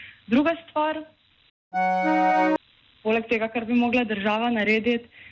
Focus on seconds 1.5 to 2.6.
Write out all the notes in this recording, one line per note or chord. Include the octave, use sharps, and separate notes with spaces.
F#3 F#5
D#4
F#3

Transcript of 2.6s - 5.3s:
poleg tega, kar bi mogla država narediti,